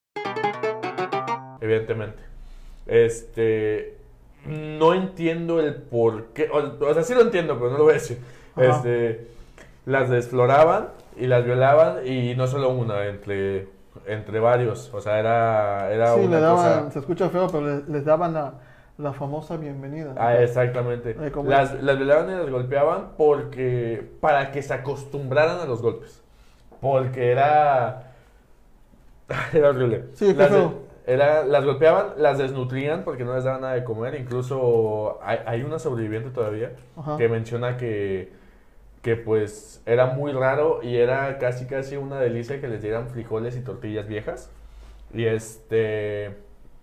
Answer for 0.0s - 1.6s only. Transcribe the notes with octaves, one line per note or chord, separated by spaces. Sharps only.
G#4
B2 G3 G4
A4
G#3 G#4
B2
A3 A4
C3 F#3 F#4
F#3 F#4
C3 G3 G4
A#3 A#4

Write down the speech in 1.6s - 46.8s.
evidentemente. Este, no entiendo el por qué, o, o sea, sí lo entiendo, pero no lo voy a decir. Ajá. Este, las desfloraban y las violaban y no solo una, entre, entre varios. O sea, era, era sí, una le daban, cosa... se escucha feo, pero le- les, daban la, la famosa bienvenida. Ah, exactamente. Eh, ¿cómo Las, las violaban y las golpeaban porque para que se acostumbraran a los golpes. Porque era era horrible. Sí, las, era, las golpeaban, las desnutrían porque no les daban nada de comer. Incluso hay, hay una sobreviviente todavía Ajá. que menciona que que pues era muy raro y era casi casi una delicia que les dieran frijoles y tortillas viejas. Y este